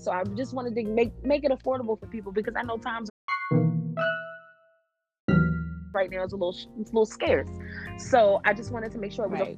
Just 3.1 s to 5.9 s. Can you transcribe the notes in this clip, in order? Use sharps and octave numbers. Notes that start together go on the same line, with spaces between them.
C#6 F#6 C7
B2 D#3 E3 A#3
E5 E6 F#6
D#2 A2 E3 F#3 F6 B6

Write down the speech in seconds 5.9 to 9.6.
right now is a little it's a little scarce. So I just wanted to make sure it was Right.